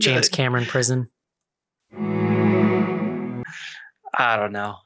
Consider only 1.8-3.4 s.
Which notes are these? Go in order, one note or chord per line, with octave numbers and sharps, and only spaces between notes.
A2 E3 F#3 G#3
B2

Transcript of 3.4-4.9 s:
I don't know.